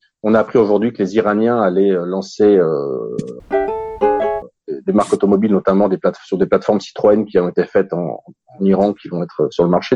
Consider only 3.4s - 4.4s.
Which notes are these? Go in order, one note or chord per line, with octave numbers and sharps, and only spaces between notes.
D4 G4 E5
A4
D4 G#4 C5
G#4 C#5 E5